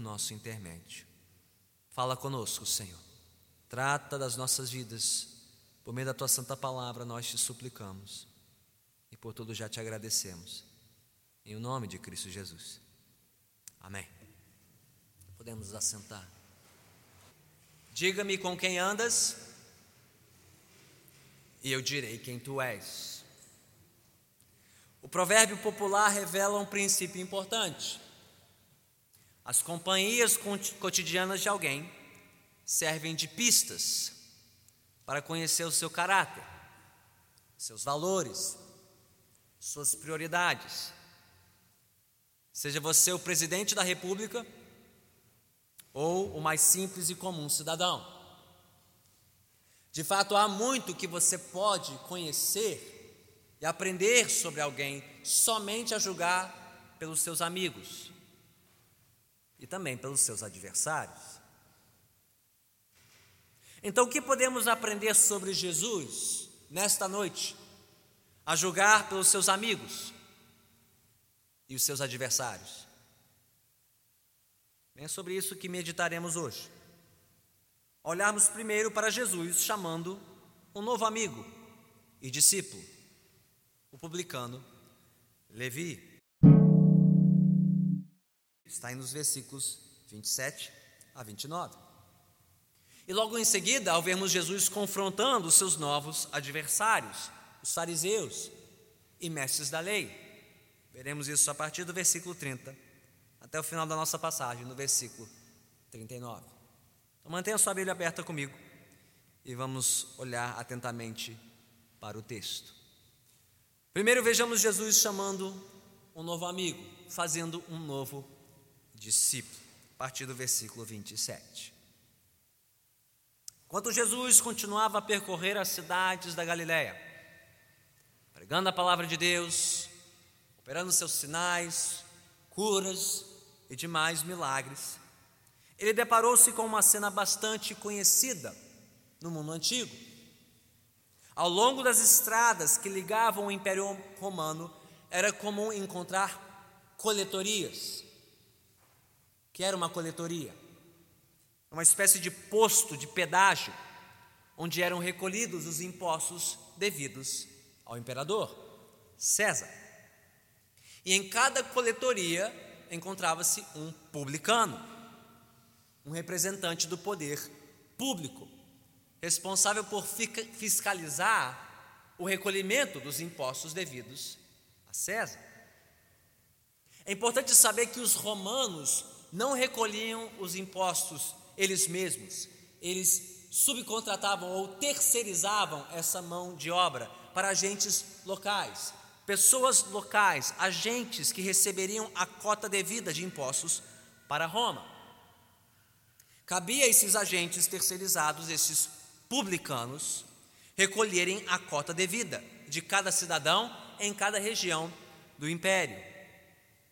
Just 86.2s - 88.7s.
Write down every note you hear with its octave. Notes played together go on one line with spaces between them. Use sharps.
D#3 F#3 A3 C#4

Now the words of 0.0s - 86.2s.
nosso intermédio. Fala conosco, Senhor. Trata das nossas vidas, por meio da tua santa palavra nós te suplicamos e por tudo já te agradecemos. Em nome de Cristo Jesus. Amém. Podemos assentar. Diga-me com quem andas e eu direi quem tu és. O provérbio popular revela um princípio importante. As companhias cotidianas de alguém servem de pistas para conhecer o seu caráter, seus valores, suas prioridades. Seja você o presidente da República ou o mais simples e comum cidadão. De fato, há muito que você pode conhecer e aprender sobre alguém somente a julgar pelos seus amigos e também pelos seus adversários. Então, o que podemos aprender sobre Jesus nesta noite? A julgar pelos seus amigos e os seus adversários. É sobre isso que meditaremos hoje olharmos primeiro para Jesus chamando um novo amigo e discípulo, o publicano Levi,